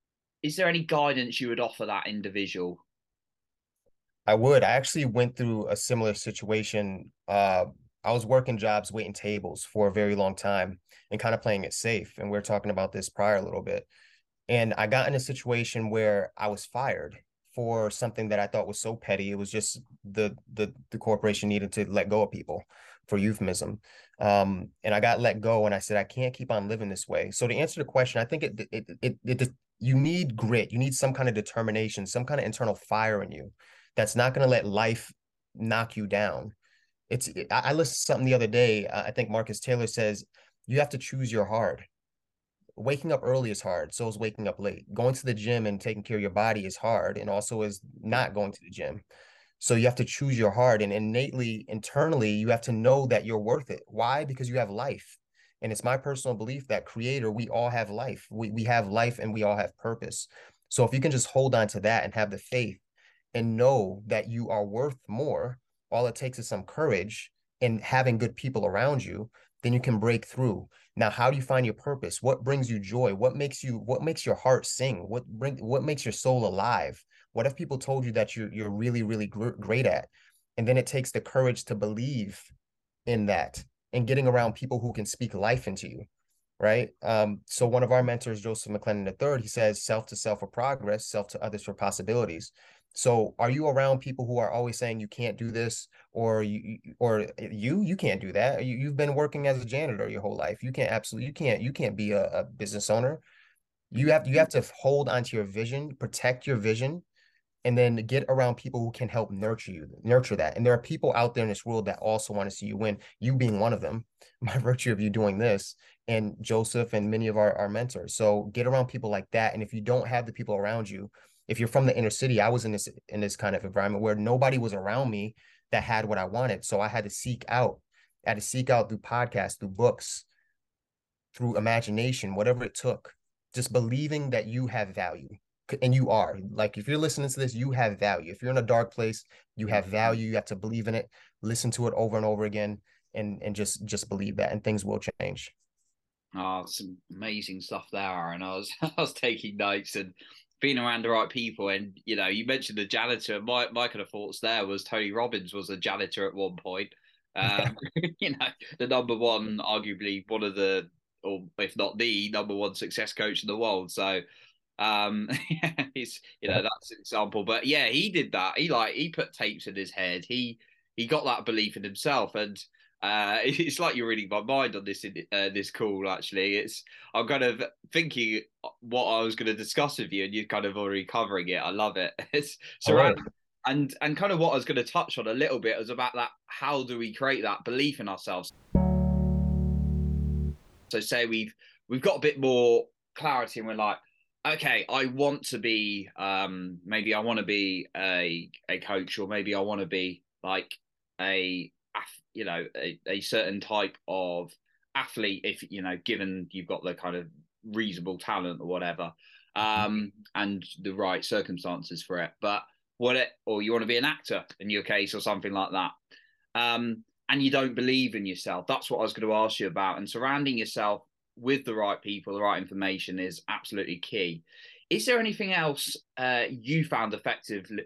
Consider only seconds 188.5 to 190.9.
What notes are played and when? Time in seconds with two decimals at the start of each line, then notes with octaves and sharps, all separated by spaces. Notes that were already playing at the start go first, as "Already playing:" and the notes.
188.75 D2 F#3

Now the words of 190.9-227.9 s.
So say we've we've got a bit more clarity, and we're like, okay, I want to be um maybe I want to be a a coach or maybe I want to be like a you know a, a certain type of athlete if you know given you've got the kind of reasonable talent or whatever um and the right circumstances for it but what it or you want to be an actor in your case or something like that um and you don't believe in yourself that's what I was going to ask you about and surrounding yourself with the right people, the right information is absolutely key. Is there anything else uh, you found effective